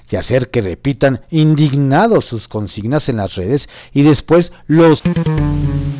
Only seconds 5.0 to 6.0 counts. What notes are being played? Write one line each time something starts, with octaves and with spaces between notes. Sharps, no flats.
F3
E3
D#3
F1 D3
C#3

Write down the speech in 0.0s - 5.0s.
y hacer que repitan indignados sus consignas en las redes y después los